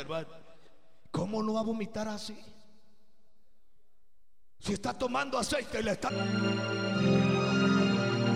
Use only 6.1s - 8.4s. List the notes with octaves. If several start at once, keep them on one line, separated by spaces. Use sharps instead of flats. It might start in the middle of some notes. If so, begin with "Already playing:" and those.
Already playing: A2 G3 F6
F6
F2 C3 G3 D#6
F6
A#2 G3 F6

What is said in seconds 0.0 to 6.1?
hermano. ¿Cómo no va a vomitar así? Si está tomando aceite y le está